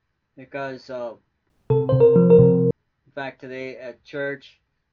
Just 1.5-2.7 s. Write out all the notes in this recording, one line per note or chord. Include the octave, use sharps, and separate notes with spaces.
C3 A4
C3 C5
A#4
F3
A#4
C3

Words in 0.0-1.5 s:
Because, uh,